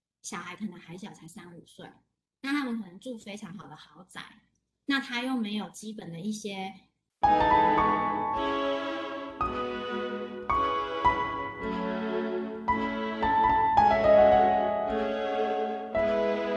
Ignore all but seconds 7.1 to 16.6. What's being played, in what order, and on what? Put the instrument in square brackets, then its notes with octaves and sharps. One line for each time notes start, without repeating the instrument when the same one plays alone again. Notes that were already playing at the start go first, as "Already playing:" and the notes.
[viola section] E3 G#3 B3 D#4 A4 [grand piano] G#5
[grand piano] A5
B5
C#6
[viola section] C#4 E4 G#4 C#5
[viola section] G#3 B3 F#4 B4 [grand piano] D#6
[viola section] C#4 E4 G#4 B4 [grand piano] C#6
[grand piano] B5
[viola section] F#3 A3 C#4 F#4
[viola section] A3 C#4 E4 [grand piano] B5
[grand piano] A5
B5
A5
[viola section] G#3 C#4 F#4 A4 C#5 [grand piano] G#5
[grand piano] E5
D#5
F#5
F#5
[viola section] A3 C#4 G#4 C#5
[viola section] G#3 B3 E4 G#4 B4 [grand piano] E5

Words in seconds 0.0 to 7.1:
小孩可能还小，才三五岁，那他们可能住非常好的豪宅，那他又没有基本的一些